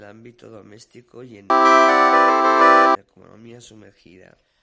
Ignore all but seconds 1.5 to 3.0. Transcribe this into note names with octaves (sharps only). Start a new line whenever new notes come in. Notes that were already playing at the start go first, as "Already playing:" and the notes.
Already playing: C4 E4 G4
E5 G5
D5 F#5
B4 D5
A4 C5
A4 C5
B4 D5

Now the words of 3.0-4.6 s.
la economía sumergida.